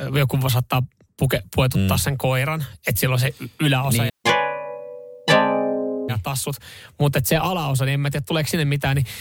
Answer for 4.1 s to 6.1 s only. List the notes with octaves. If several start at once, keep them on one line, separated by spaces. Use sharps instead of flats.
B4 C#5 D5 G#5 C6
G#3 C4 D5 G#5 A5 B5